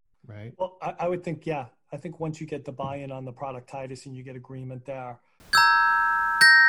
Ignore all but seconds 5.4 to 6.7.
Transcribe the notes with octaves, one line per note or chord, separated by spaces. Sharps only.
A#5 E6 G6 G#6
G6 A#6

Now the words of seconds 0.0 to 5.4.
right? Well i, I would think yeah. I think once you get the buy-in on the productitis and you get agreement there